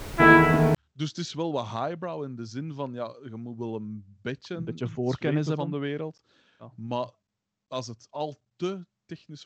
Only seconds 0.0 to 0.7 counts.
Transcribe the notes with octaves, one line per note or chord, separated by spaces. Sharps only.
E2 D#3 A3 E4
D#3 A3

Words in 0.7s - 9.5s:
Dus het is wel wat highbrow in de zin van, ja, je moet wel een beetje... Een beetje voorkennis weten van hebben. de wereld. Ja. Maar als het al te technisch,